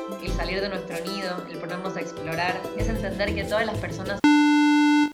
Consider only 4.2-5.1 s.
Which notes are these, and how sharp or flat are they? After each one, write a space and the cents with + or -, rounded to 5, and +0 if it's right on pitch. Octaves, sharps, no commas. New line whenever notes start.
D4 +15